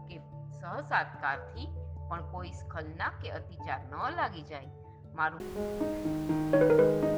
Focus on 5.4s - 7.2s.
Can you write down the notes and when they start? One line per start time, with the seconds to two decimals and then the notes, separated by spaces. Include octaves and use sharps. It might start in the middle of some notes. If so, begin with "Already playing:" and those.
Already playing: G#3 F#4
5.56 G#3
5.80 D#4
6.05 D#3
6.29 D#3
6.53 D#3 C#5
6.61 B4
6.70 A#4
6.78 G#3 B4
7.02 D#4